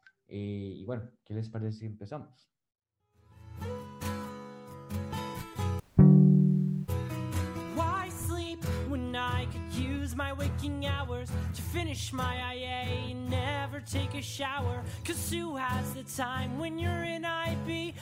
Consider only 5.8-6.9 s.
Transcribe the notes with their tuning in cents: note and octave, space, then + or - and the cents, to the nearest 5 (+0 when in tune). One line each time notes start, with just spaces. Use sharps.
D3 +15 F#3 +40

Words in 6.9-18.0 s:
My waking hours to finish my IA never take a shower. Cause who has the time when you're in IB?